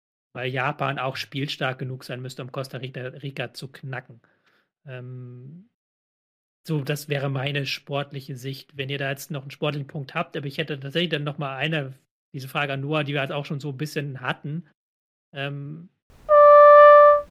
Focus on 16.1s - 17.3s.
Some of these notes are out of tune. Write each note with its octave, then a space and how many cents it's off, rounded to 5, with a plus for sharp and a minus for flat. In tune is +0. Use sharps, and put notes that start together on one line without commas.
D5 +0